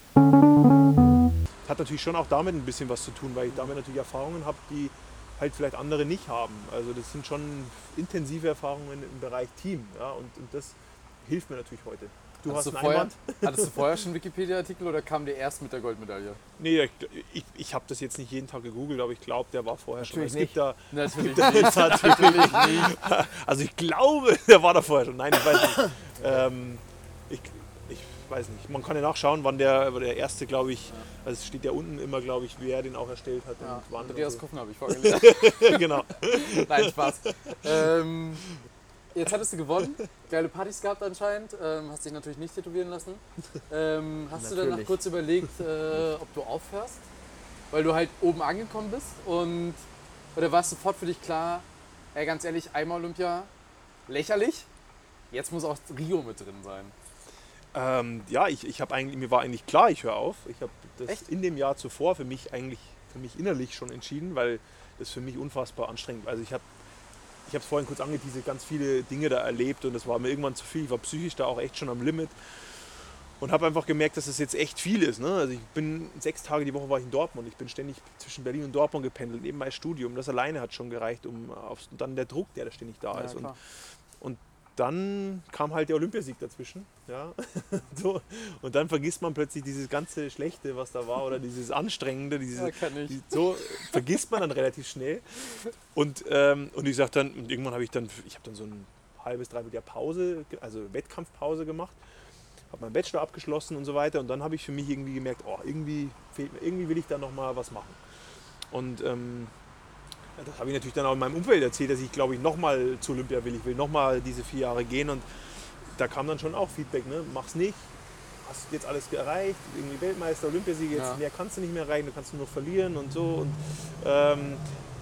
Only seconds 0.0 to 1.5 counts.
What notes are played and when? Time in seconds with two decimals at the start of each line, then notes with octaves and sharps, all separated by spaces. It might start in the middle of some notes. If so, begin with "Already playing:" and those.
0.16 D3 C#4
0.33 C#4
0.42 D4
0.56 D3
0.64 B3
0.70 C#4
0.97 E2 B3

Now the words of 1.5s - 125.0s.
hat natürlich schon auch damit ein bisschen was zu tun, weil ich damit natürlich Erfahrungen habe, die halt vielleicht andere nicht haben. Also das sind schon intensive Erfahrungen im Bereich Team ja, und, und das hilft mir natürlich heute. Du hattest, hast du einen vorher, hattest du vorher schon Wikipedia-Artikel oder kam der erst mit der Goldmedaille? Nee, ich, ich, ich habe das jetzt nicht jeden Tag gegoogelt, aber ich glaube, der war vorher schon. Natürlich Es gibt da, Natürlich da nicht. ist natürlich nicht. Also ich glaube, der war da vorher schon. Nein, ich weiß nicht. Ähm, ich, ich weiß nicht. Man kann ja nachschauen, wann der, der erste, glaube ich, also es steht ja unten immer, glaube ich, wer den auch erstellt hat Ja, und wann. Andreas so. Kuffen habe ich vorgelesen. genau. Nein, Spaß. ähm, jetzt hattest du gewonnen. Geile Partys gehabt anscheinend. Ähm, hast dich natürlich nicht tätowieren lassen. Ähm, hast du danach Natürlich. kurz überlegt, äh, ob du aufhörst? Weil du halt oben angekommen bist und oder war es sofort für dich klar, ey, ganz ehrlich, einmal Olympia, lächerlich. Jetzt muss auch Rio mit drin sein. Ähm, ja, ich, ich habe eigentlich, mir war eigentlich klar, ich höre auf. Ich habe das Echt? in dem Jahr zuvor für mich eigentlich, für mich innerlich schon entschieden, weil das für mich unfassbar anstrengend war. Also ich habe ich habe es vorhin kurz angeteasert, ganz viele Dinge da erlebt und es war mir irgendwann zu viel. Ich war psychisch da auch echt schon am Limit und habe einfach gemerkt, dass es jetzt echt viel ist. Ne? Also ich bin sechs Tage die Woche war ich in Dortmund. Ich bin ständig zwischen Berlin und Dortmund gependelt, neben mein Studium. Das alleine hat schon gereicht, um aufs, und dann der Druck, der da ständig da ist. Und klar. Dann kam halt der Olympiasieg dazwischen. Ja? so. Und dann vergisst man plötzlich dieses ganze Schlechte, was da war, oder dieses Anstrengende, dieses, Ja, kann ich. so vergisst man dann relativ schnell. Und, ähm, und ich sag dann, und irgendwann habe ich dann, ich habe dann so ein halbes, dreiviertel Jahr Pause, also Wettkampfpause gemacht, habe meinen Bachelor abgeschlossen und so weiter. Und dann habe ich für mich irgendwie gemerkt, oh, irgendwie fehlt mir, irgendwie will ich da nochmal was machen. Und ähm, das habe ich natürlich dann auch in meinem Umfeld erzählt, dass ich glaube ich nochmal zu Olympia will. Ich will nochmal diese vier Jahre gehen und da kam dann schon auch Feedback, ne? mach's nicht, hast jetzt alles erreicht, irgendwie Weltmeister, Olympiasieger, jetzt Ja. mehr kannst du nicht mehr erreichen, du kannst nur noch verlieren und so. Und, ähm,